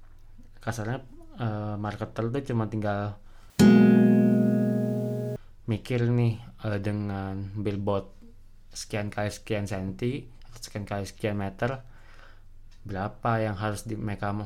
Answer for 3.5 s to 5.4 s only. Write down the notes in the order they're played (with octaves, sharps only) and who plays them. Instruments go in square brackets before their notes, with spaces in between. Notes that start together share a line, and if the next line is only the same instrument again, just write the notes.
[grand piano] B2 F#3 A#3 [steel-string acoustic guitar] G#3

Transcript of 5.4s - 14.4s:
mikir nih uh, dengan billboard sekian kali sekian senti sekian kali sekian meter berapa yang harus di mereka